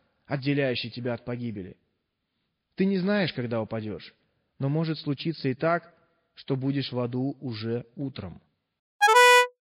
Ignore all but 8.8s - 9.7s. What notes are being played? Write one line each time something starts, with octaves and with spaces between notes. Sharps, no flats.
G#5
A4
B4